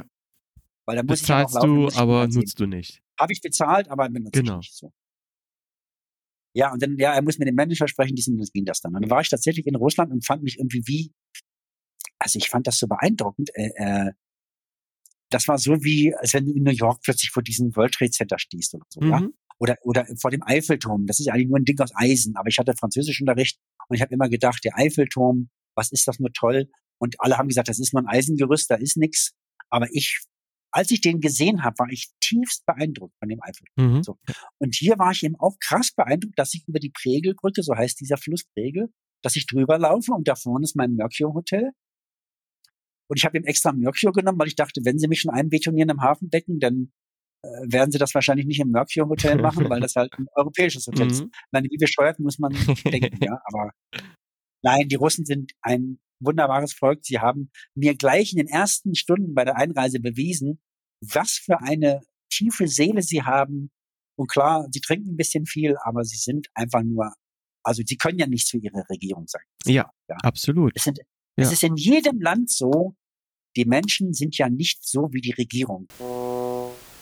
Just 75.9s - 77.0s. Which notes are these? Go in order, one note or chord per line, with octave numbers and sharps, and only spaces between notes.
B2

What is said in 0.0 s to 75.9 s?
Ja. Weil da muss Bezahlst ich ja laufen, du, aber nutzt du nicht. Habe ich bezahlt, aber benutze genau. ich nicht so. Ja, und dann, ja, er muss mit dem Manager sprechen, diesen, das ging das dann. Und dann war ich tatsächlich in Russland und fand mich irgendwie wie, also ich fand das so beeindruckend. Äh, äh, das war so wie, als wenn du in New York plötzlich vor diesem World Trade Center stehst oder so, mhm. ja. Oder, oder vor dem Eiffelturm. Das ist eigentlich nur ein Ding aus Eisen. Aber ich hatte Französischunterricht und ich habe immer gedacht, der Eiffelturm, was ist das nur toll? Und alle haben gesagt, das ist nur ein Eisengerüst, da ist nix. Aber ich als ich den gesehen habe, war ich tiefst beeindruckt von dem Eiffelturm. Mhm. So. Und hier war ich eben auch krass beeindruckt, dass ich über die Pregelbrücke, so heißt dieser Fluss Pregel, dass ich drüber laufe und da vorne ist mein Mercure Hotel. Und ich habe ihm extra Mercure genommen, weil ich dachte, wenn sie mich schon einbetonieren im Hafenbecken, dann äh, werden sie das wahrscheinlich nicht im Mercure Hotel machen, weil das halt ein europäisches Hotel ist. Mhm. Meine, wie bescheuert muss man denken, ja, aber nein, die Russen sind ein wunderbares Volk. Sie haben mir gleich in den ersten Stunden bei der Einreise bewiesen, was für eine tiefe Seele sie haben. Und klar, sie trinken ein bisschen viel, aber sie sind einfach nur, also sie können ja nichts für ihre Regierung sein. Ja, ja. absolut. Es, sind, ja. es ist in jedem Land so, die Menschen sind ja nicht so wie die Regierung.